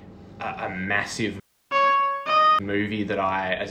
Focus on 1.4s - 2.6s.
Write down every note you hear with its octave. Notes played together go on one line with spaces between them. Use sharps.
C#5
D#5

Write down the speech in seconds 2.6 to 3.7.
movie that I, as